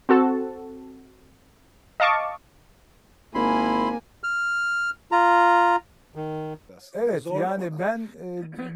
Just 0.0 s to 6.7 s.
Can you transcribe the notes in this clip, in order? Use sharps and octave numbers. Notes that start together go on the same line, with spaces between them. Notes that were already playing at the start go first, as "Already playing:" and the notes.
C4 F#4 A4 A5
D#5 F5 A5 C#6 D6
G#1 A#3 E4 G#5 B5 C6
F6
F4 A#5
D#3